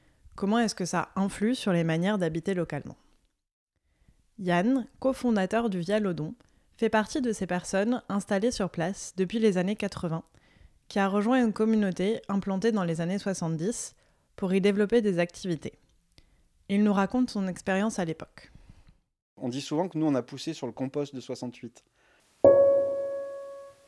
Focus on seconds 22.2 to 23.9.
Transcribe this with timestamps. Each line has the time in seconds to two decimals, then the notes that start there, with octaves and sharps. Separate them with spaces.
22.44 C#5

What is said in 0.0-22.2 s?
Comment est-ce que ça influe sur les manières d'habiter localement? Yann, cofondateur du Vialodon, fait partie de ces personnes installées sur place depuis les années 80, qui a rejoint une communauté implantée dans les années 70 pour y développer des activités. Il nous raconte son expérience à l'époque. On dit souvent que nous, on a poussé sur le compost de 68